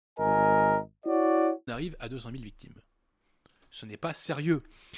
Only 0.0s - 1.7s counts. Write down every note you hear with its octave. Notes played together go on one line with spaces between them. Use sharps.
G#1 A#4 D#5 G#5
E4 F#4 C#5 D5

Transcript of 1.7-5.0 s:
arrive à 200 000 victimes. Ce n'est pas sérieux.